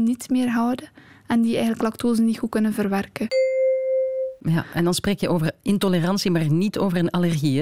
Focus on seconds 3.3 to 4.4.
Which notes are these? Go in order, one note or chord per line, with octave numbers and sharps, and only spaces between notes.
C5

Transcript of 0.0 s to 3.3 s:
niet meer houden en die eigenlijk lactose niet goed kunnen verwerken.